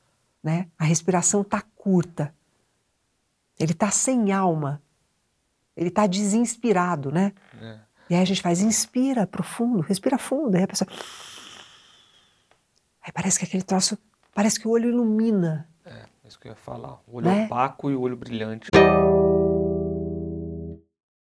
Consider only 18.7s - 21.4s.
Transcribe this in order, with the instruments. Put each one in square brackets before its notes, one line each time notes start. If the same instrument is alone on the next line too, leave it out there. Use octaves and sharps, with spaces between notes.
[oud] E2 G3 D#5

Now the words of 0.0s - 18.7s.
né? A respiração está curta. Ele está sem alma. Ele está desinspirado, né? É. E aí a gente faz, inspira profundo, respira fundo. Aí a pessoa. Aí parece que aquele troço Parece que o olho ilumina. É, é isso que eu ia falar. O olho né? opaco e o olho brilhante.